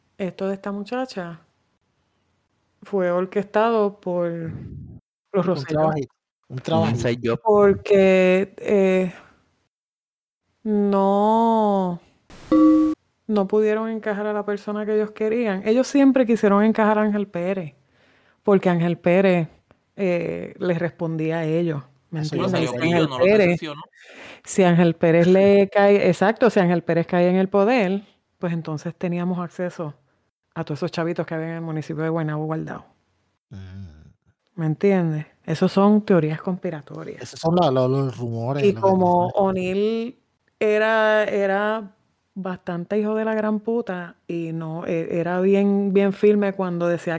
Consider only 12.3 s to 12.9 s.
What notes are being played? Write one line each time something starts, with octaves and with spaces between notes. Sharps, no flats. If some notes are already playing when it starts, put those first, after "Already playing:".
D#4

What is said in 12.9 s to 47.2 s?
no pudieron encajar a la persona que ellos querían. Ellos siempre quisieron encajar a Ángel Pérez. porque Ángel Pérez eh, les respondía a ellos. Si Ángel no Pérez, decepcionó. si Ángel Pérez le cae, exacto, si Ángel Pérez cae en el poder, pues entonces teníamos acceso a todos esos chavitos que había en el municipio de Guaynabo guardado. Mm. ¿Me entiendes? Esos son teorías conspiratorias. Esos son los, los- los rumores. Y como O'Neill era, era bastante hijo de la gran puta y no e- era bien, bien firme cuando decía